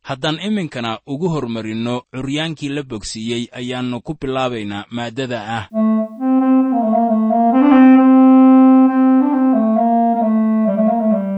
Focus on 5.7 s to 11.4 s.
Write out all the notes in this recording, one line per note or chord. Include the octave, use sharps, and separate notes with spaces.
A3
C4
C4
C4
A#3
A3
A#3
A3
A#3
C4
D4
C4
C4
C4
D4
C4
A3
A#3
A#3
A3
G3
A3
A#3
A3
G3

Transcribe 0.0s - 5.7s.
Haddaan iminkana ugu hormarinno curyaankii la bogsiiyey ayaannu ku bilaabaynaa maaddada ah.